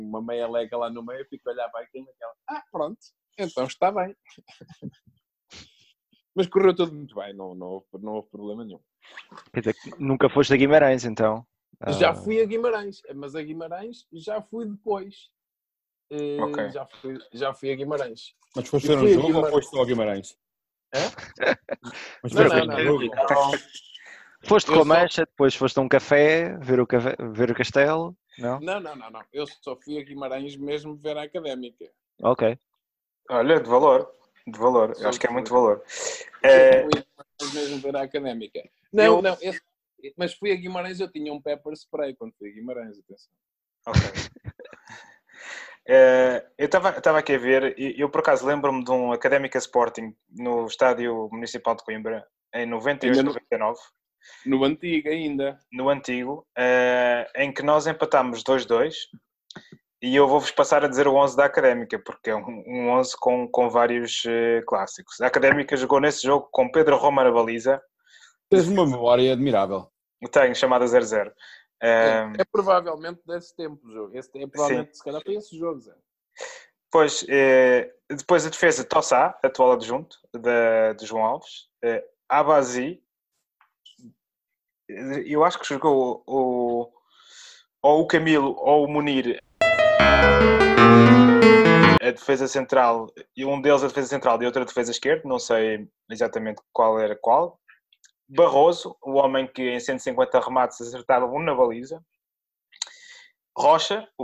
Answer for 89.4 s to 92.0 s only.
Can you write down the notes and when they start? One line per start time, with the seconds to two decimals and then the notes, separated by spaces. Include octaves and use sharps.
89.61 E5
89.79 D#5
89.99 C#2
90.22 B4
90.41 A3
90.60 G4
90.77 A#2
91.06 B3
91.28 A#4
91.42 A3
91.65 E3
91.83 F#2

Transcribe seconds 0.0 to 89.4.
uma meia leca lá no meio, fico a olhar para aquilo naquela. Ah, pronto, então está bem. Mas correu tudo muito bem, não, não, houve, não houve problema nenhum. Quer dizer, nunca foste a Guimarães, então? Já ah. fui a Guimarães, mas a Guimarães já fui depois. Uh, okay. já, fui, já fui a Guimarães. Mas foste ver um jogo Guimarães. ou foste só a Guimarães? Mas não, não, não, não. Foste com a mancha, depois foste a um café, ver o, café, ver o castelo? Não? não, não, não, não. Eu só fui a Guimarães mesmo ver a académica. Ok. Olha, de valor. De valor. Eu acho que é muito valor. É... Fui mesmo ver a académica. Não, eu... não. Esse... Mas fui a Guimarães, eu tinha um pepper spray quando fui a Guimarães, atenção. Ok. Uh, eu estava aqui a ver, e eu por acaso lembro-me de um Académica Sporting no Estádio Municipal de Coimbra, em 98, 99. No antigo ainda. No antigo, uh, em que nós empatámos 2-2 e eu vou-vos passar a dizer o 11 da Académica, porque é um, um 11 com, com vários uh, clássicos. A Académica jogou nesse jogo com Pedro Roma na baliza. Tens uma memória admirável. Tenho, chamada 0-0. É, é, provavelmente desse tempo o jogo. Esse, é provavelmente, Sim. se calhar, foi esse jogo, Zé. Pois, eh, depois a defesa Tossá, atual adjunto de, de João Alves, eh, Abazi, eu acho que jogou o, ou o Camilo ou o Munir